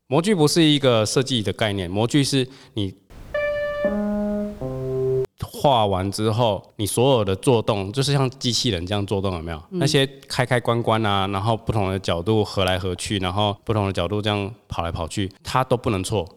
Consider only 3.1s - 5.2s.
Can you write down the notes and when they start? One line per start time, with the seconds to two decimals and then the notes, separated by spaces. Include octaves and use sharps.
3.34 D5
3.85 G#3
4.61 C3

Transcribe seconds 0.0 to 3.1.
模具不是一个设计的概念，模具是你。